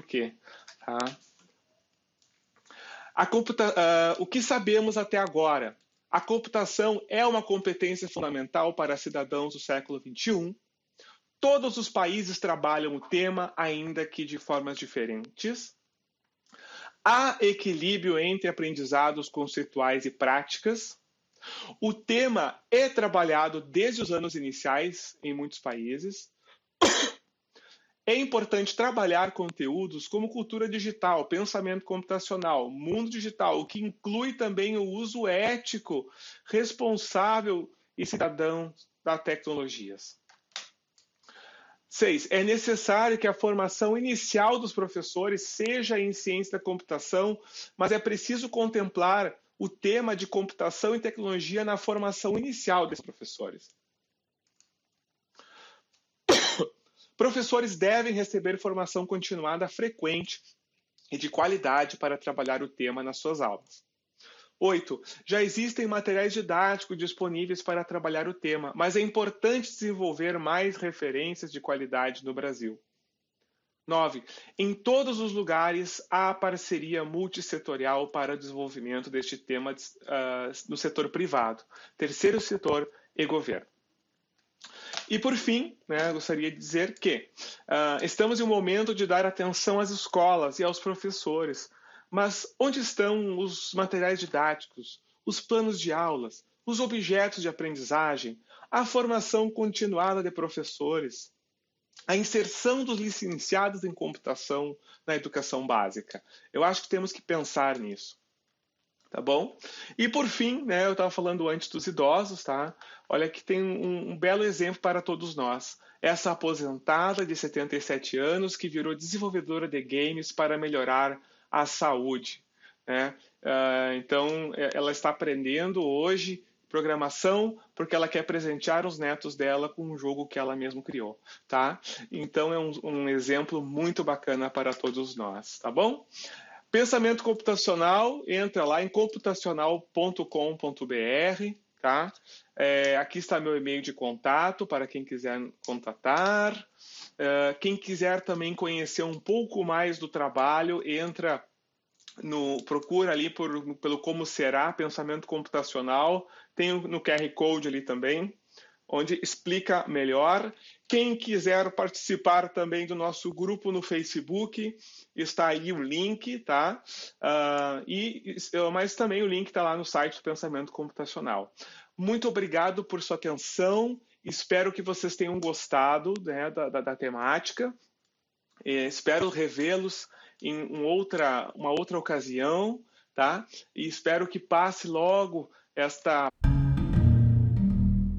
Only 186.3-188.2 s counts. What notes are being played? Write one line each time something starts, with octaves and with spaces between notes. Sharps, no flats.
C#3
E2 D4
F2 A#2
G3
D#1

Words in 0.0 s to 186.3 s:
quê. Tá? A computa uh, o que sabemos até agora? A computação é uma competência fundamental para cidadãos do século XXI. Todos os países trabalham o tema, ainda que de formas diferentes. Há equilíbrio entre aprendizados conceituais e práticas. O tema é trabalhado desde os anos iniciais em muitos países. É importante trabalhar conteúdos como cultura digital, pensamento computacional, mundo digital, o que inclui também o uso ético, responsável e cidadão das tecnologias. 6. É necessário que a formação inicial dos professores seja em ciência da computação, mas é preciso contemplar o tema de computação e tecnologia na formação inicial desses professores. Professores devem receber formação continuada frequente e de qualidade para trabalhar o tema nas suas aulas. 8. Já existem materiais didáticos disponíveis para trabalhar o tema, mas é importante desenvolver mais referências de qualidade no Brasil. 9. Em todos os lugares há parceria multissetorial para o desenvolvimento deste tema uh, no setor privado, terceiro setor e governo. E por fim, né, gostaria de dizer que uh, estamos em um momento de dar atenção às escolas e aos professores. Mas onde estão os materiais didáticos, os planos de aulas, os objetos de aprendizagem, a formação continuada de professores? A inserção dos licenciados em computação na educação básica. Eu acho que temos que pensar nisso. Tá bom? E por fim, né, eu estava falando antes dos idosos, tá? Olha que tem um, um belo exemplo para todos nós. Essa aposentada de 77 anos que virou desenvolvedora de games para melhorar a saúde. Né? Uh, então, é, ela está aprendendo hoje programação porque ela quer presentear os netos dela com um jogo que ela mesma criou, tá? Então é um, um exemplo muito bacana para todos nós, tá bom? Pensamento computacional, entra lá em computacional.com.br, tá? É, aqui está meu e-mail de contato para quem quiser contatar. É, quem quiser também conhecer um pouco mais do trabalho, entra no procura ali por, pelo como será pensamento computacional, tem no QR Code ali também, onde explica melhor. Quem quiser participar também do nosso grupo no Facebook, está aí o link, tá? Uh, e, mas também o link está lá no site do Pensamento Computacional. Muito obrigado por sua atenção. Espero que vocês tenham gostado né, da, da, da temática. E espero revê-los em um outra, uma outra ocasião, tá? E espero que passe logo esta